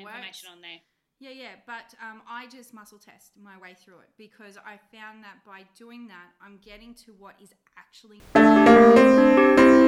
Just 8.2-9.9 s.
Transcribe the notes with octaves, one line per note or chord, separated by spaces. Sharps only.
A3 D4
G4
A#3
A3
A3 C4
D4
G4
C4 E4